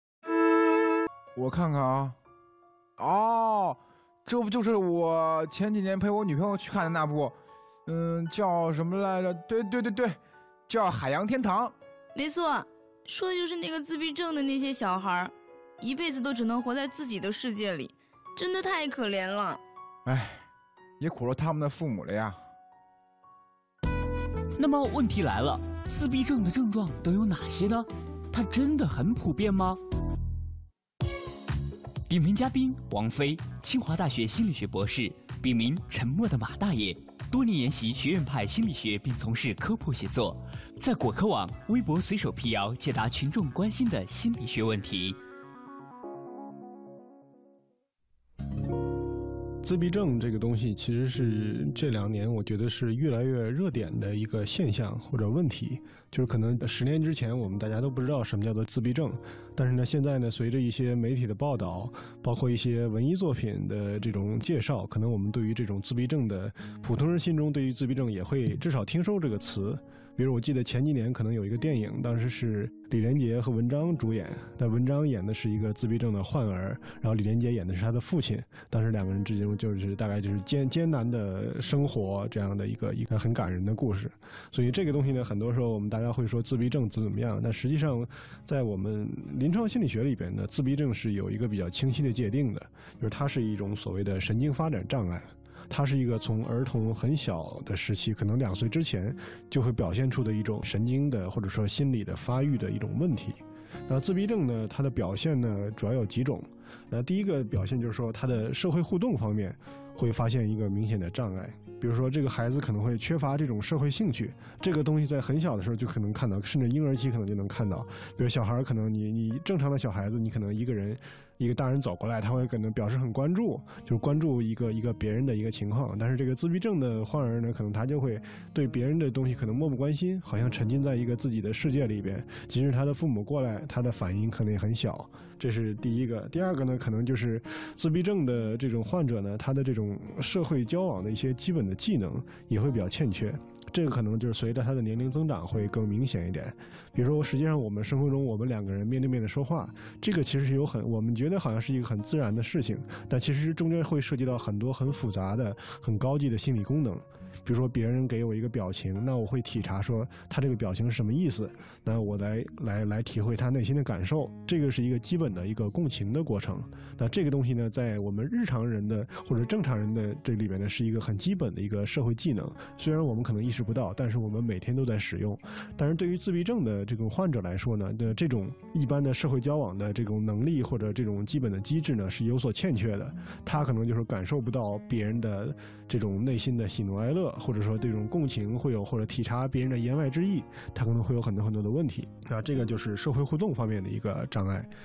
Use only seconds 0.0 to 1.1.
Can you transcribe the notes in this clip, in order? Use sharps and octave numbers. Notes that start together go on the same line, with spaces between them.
E4 A4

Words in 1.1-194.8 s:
我看看啊，哦。这不就是我前几年陪我女朋友去看的那部，嗯，叫什么来着？对对对对，叫《海洋天堂》。没错，说的就是那个自闭症的那些小孩，一辈子都只能活在自己的世界里，真的太可怜了。哎，也苦了他们的父母了呀。那么问题来了，自闭症的症状都有哪些呢？它真的很普遍吗？点评嘉宾王菲，清华大学心理学博士，笔名沉默的马大爷，多年研习学院派心理学，并从事科普写作，在果壳网微博随手辟谣，解答群众关心的心理学问题。自闭症这个东西，其实是这两年我觉得是越来越热点的一个现象或者问题。就是可能十年之前，我们大家都不知道什么叫做自闭症，但是呢，现在呢，随着一些媒体的报道，包括一些文艺作品的这种介绍，可能我们对于这种自闭症的普通人心中，对于自闭症也会至少听说这个词。比如我记得前几年可能有一个电影，当时是李连杰和文章主演，但文章演的是一个自闭症的患儿，然后李连杰演的是他的父亲，当时两个人之间。就是大概就是艰艰难的生活这样的一个一个很感人的故事，所以这个东西呢，很多时候我们大家会说自闭症怎么怎么样，但实际上在我们临床心理学里边呢，自闭症是有一个比较清晰的界定的，就是它是一种所谓的神经发展障碍，它是一个从儿童很小的时期，可能两岁之前就会表现出的一种神经的或者说心理的发育的一种问题。那自闭症呢，它的表现呢，主要有几种。那第一个表现就是说，他的社会互动方面会发现一个明显的障碍，比如说这个孩子可能会缺乏这种社会兴趣，这个东西在很小的时候就可能看到，甚至婴儿期可能就能看到。比如小孩可能你你正常的小孩子，你可能一个人一个大人走过来，他会可能表示很关注，就是关注一个一个别人的一个情况。但是这个自闭症的患儿呢，可能他就会对别人的东西可能漠不关心，好像沉浸在一个自己的世界里边。即使他的父母过来，他的反应可能也很小。这是第一个，第二个呢？可能就是自闭症的这种患者呢，他的这种嗯社会交往的一些基本的技能也会比较欠缺。这个可能就是随着他的年龄增长会更明显一点。比如说，实际上我们生活中我们两个人面对面的说话，这个其实是有很我们觉得好像是一个很自然的事情，但其实中间会涉及到很多很复杂的、很高级的心理功能。比如说，别人给我一个表情，那我会体察说他这个表情是什么意思，那我来来来体会他内心的感受。这个是一个基本的一个共情的过程。那这个东西呢，在我们日常人的或者正常人的这里边呢，是一个很基本的一个社会技能。虽然我们可能意识不到，但是我们每天都在使用。但是对于自闭症的这种患者来说呢，的这种一般的社会交往的这种能力或者这种基本的机制呢，是有所欠缺的。他可能就是感受不到别人的这种内心的喜怒哀乐，或者说这种共情会有或者体察别人的言外之意，他可能会有很多很多的问题。啊，这个就是社会互动方面的一个障碍，